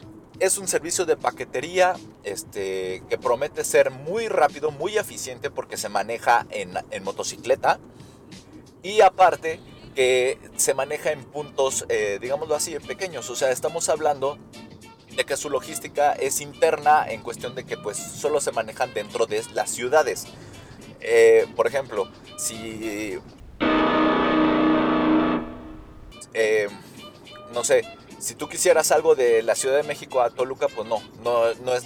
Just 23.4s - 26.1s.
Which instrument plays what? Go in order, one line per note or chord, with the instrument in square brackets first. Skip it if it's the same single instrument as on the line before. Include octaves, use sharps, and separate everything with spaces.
[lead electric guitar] D#3 B3 [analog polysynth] D#4